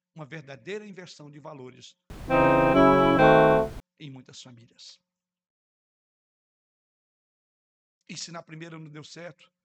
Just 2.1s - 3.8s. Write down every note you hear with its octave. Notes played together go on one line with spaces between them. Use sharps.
C#3 E3 C4 D#4
C#3 F#3 C#4 E4
D#3 A3 C4 F#4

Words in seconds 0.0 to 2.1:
Uma verdadeira inversão de valores